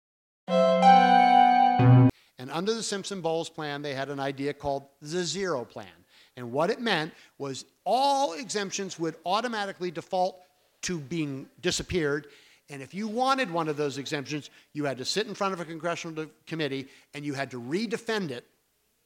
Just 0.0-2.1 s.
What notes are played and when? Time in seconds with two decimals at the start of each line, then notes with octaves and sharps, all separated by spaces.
0.48 F#3 C5 E5
0.82 B3 F#5 G5
1.79 B2 C4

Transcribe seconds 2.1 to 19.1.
And under the Simpson Bowles plan, they had an idea called the zero plan. And what it meant was all exemptions would automatically default to being disappeared. And if you wanted one of those exemptions, you had to sit in front of a congressional committee and you had to redefend it.